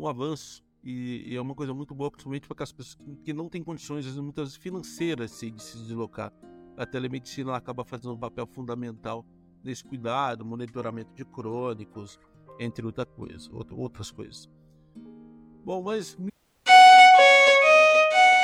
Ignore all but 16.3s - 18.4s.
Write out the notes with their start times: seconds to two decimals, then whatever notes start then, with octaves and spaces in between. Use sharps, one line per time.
16.68 F#5
17.16 C#5
17.64 D#5
18.12 F#5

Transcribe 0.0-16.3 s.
um avanço e, e, é uma coisa muito boa, principalmente para aquelas pessoas que, não têm condições, vezes, muitas financeiras de se deslocar. A telemedicina acaba fazendo um papel fundamental nesse cuidado, monitoramento de crônicos, entre outra coisa, outras coisas. Bom, mas, no